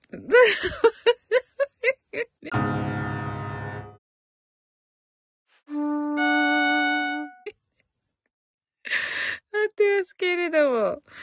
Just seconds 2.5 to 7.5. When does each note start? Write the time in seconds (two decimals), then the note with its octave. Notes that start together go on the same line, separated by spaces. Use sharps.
2.52 D1 C#2 G#2 B2 D#6 F6
5.69 D4
6.18 F#5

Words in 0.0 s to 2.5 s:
なっ